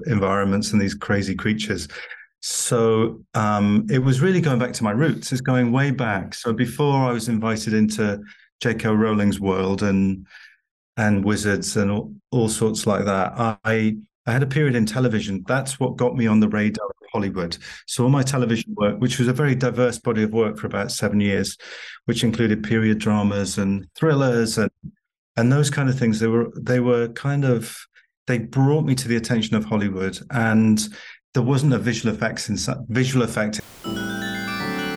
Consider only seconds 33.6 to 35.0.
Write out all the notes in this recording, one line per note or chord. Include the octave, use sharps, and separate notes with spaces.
A1 A2 G3 C4 E4 E6
F#6
G6
A6
C7
D6 D7
D3 F#3 A3 C4 B6
F#6 F#7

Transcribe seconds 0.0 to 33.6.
environments and these crazy creatures. So um, it was really going back to my roots. It's going way back. So before I was invited into J.K. Rowling's world and and wizards and all, all sorts like that, I I had a period in television. That's what got me on the radar of Hollywood. So all my television work, which was a very diverse body of work for about seven years, which included period dramas and thrillers and and those kind of things. They were they were kind of they brought me to the attention of Hollywood, and there wasn't a visual effects visual effect